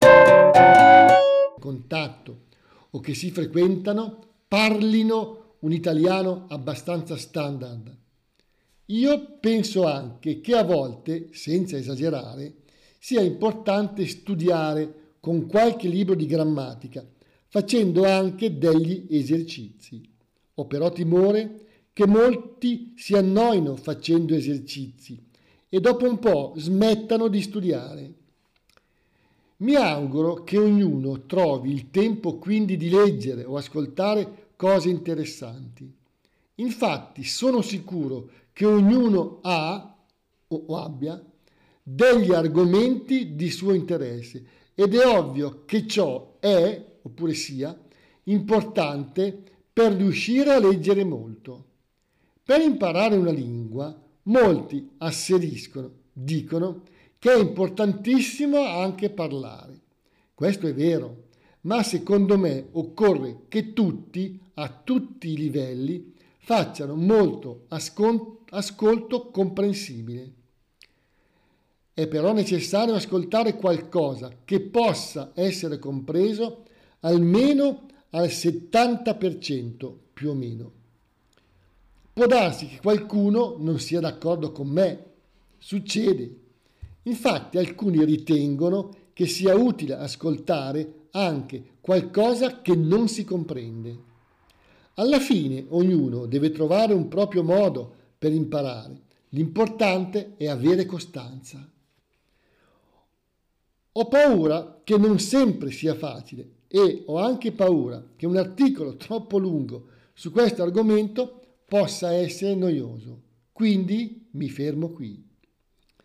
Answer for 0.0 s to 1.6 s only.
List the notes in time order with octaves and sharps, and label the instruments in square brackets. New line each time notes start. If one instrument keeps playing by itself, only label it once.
[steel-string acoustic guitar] F2 D3 [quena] C5
[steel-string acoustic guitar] D3 F#3
[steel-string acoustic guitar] F#2 C3 F3 [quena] F#5
[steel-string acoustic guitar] A2 C#4
C#5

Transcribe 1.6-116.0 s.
contatto o che si frequentano parlino un italiano abbastanza standard. Io penso anche che a volte, senza esagerare, sia importante studiare con qualche libro di grammatica, facendo anche degli esercizi. Ho però timore che molti si annoino facendo esercizi e dopo un po' smettano di studiare. Mi auguro che ognuno trovi il tempo quindi di leggere o ascoltare cose interessanti. Infatti sono sicuro che ognuno ha o abbia degli argomenti di suo interesse ed è ovvio che ciò è, oppure sia, importante per riuscire a leggere molto. Per imparare una lingua, molti asseriscono, dicono che è importantissimo anche parlare. Questo è vero, ma secondo me occorre che tutti, a tutti i livelli, facciano molto ascolto comprensibile. È però necessario ascoltare qualcosa che possa essere compreso almeno al 70% più o meno. Può darsi che qualcuno non sia d'accordo con me, succede. Infatti alcuni ritengono che sia utile ascoltare anche qualcosa che non si comprende. Alla fine ognuno deve trovare un proprio modo per imparare. L'importante è avere costanza. Ho paura che non sempre sia facile e ho anche paura che un articolo troppo lungo su questo argomento possa essere noioso. Quindi mi fermo qui.